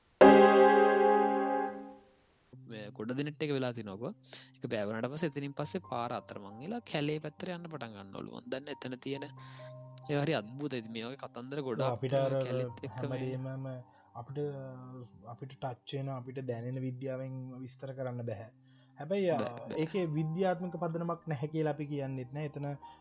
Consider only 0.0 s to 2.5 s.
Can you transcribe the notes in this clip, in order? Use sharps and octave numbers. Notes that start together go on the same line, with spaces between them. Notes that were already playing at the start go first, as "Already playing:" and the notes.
G#3 C#4 G4 G#4 C5